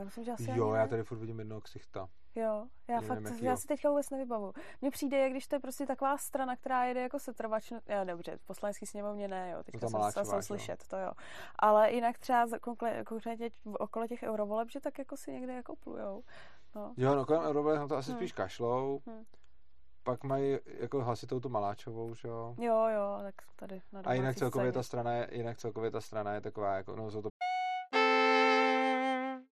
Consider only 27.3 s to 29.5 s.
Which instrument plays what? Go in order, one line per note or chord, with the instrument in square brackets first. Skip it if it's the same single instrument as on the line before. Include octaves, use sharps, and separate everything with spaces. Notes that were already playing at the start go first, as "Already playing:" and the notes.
[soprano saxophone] F#5
[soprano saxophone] C4 [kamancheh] A4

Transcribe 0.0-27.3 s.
myslím, že asi Jo, já tady furt vidím jednoho ksichta. Jo, já Nevím, fakt, já si teďka vůbec nevybavu. Mně přijde, jak když to je prostě taková strana, která jede jako setrvačnost, jo, dobře, v poslanecký sněmovně ne, jo, teďka no jsem se slyšet, to jo. Ale jinak třeba konkrétně okolo těch eurovoleb, že tak jako si někde jako plujou. No. Jo, no kolem eurovoleb to asi hmm. spíš kašlou. Hmm. Pak mají jako hlasitou tu Maláčovou, že jo? Jo, jo, tak tady na A jinak celkově ta strana je, jinak celkově ta strana je taková, jako, no jsou to